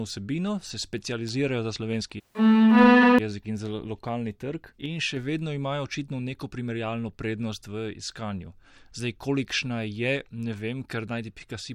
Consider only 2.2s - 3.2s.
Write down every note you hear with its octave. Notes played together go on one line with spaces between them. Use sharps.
A3
B3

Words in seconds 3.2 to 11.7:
jezik in za lokalni trg in še vedno imajo očitno neko primerjalno prednost v iskanju. Zdaj, kolikšna je, ne vem, ker najdi.si